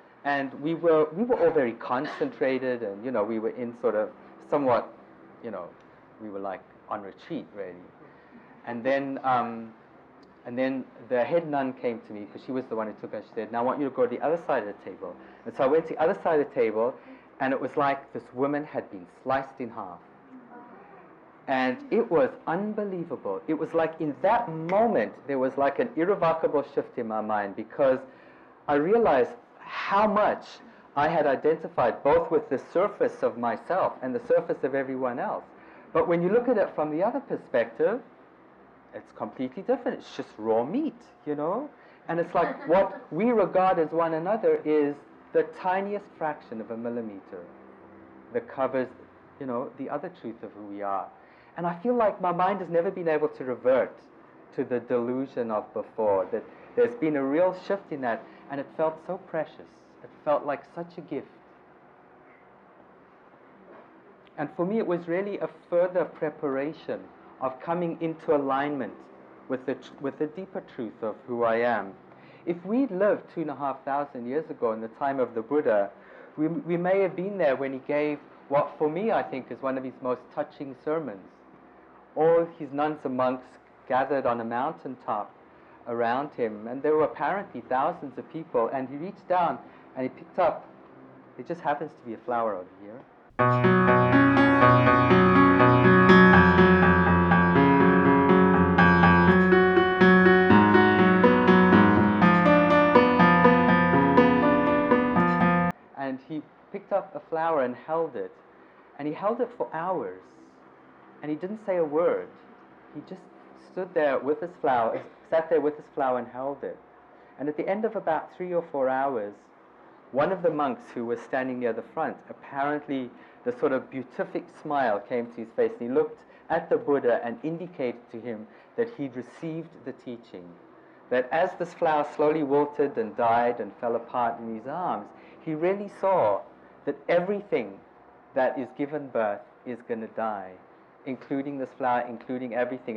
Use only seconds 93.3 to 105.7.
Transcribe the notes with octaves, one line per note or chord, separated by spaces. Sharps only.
B2
F#3
B2
C#4
C#4
B2
B2
F#3
C#4
B2
F#3
F#3
F2
F#3
F2
F2
F2
C#3
F#3
C#3
F#3
F2
F2
F2
F#3
F#4
F#4
F#3
F#4
G#2
F#4
F#3
B3
F#3
G#2
G#2
F3
D4
D4
B3
F3
B3
F3
C#3
B3
D4
D4
B3
F3
F3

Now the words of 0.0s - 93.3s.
And we were, we were all very concentrated, and, you know, we were in sort of somewhat, you know, we were like on retreat, really. And then um, and then the head nun came to me because she was the one who took us. She said, Now I want you to go to the other side of the table. And so I went to the other side of the table, and it was like this woman had been sliced in half. And it was unbelievable. It was like in that moment, there was like an irrevocable shift in my mind because I realized how much I had identified both with the surface of myself and the surface of everyone else. But when you look at it from the other perspective, it's completely different. It's just raw meat, you know? And it's like what we regard as one another is the tiniest fraction of a millimeter that covers, you know, the other truth of who we are. And I feel like my mind has never been able to revert to the delusion of before, that there's been a real shift in that, and it felt so precious. It felt like such a gift. And for me, it was really a further preparation of coming into alignment with the, with the deeper truth of who I am. If we'd lived two and a half thousand years ago in the time of the Buddha, we, we may have been there when he gave what for me I think is one of his most touching sermons. All his nuns and monks gathered on a mountaintop around him, and there were apparently thousands of people, and he reached down and he picked up, it just happens to be a flower over here,